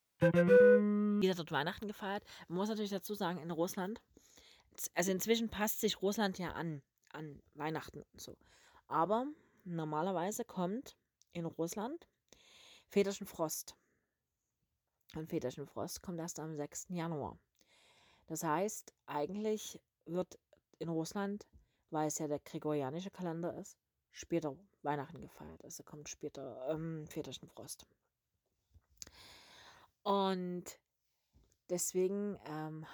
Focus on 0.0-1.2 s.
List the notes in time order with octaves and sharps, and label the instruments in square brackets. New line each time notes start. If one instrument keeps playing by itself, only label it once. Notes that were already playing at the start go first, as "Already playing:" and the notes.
[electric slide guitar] E3 [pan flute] C5
[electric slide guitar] F3 [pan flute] C5
[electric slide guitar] G3 [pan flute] B4
[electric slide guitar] G#3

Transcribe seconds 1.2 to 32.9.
gesagt, dort Weihnachten gefeiert. Man muss natürlich dazu sagen, in Russland, also inzwischen passt sich Russland ja an, an Weihnachten und so. Aber normalerweise kommt in Russland Väterchen Frost. Und Väterchen Frost kommt erst am 6. Januar. Das heißt, eigentlich wird in Russland, weil es ja der gregorianische Kalender ist, später Weihnachten gefeiert. Also kommt später ähm, Väterchen Frost. Und deswegen ähm,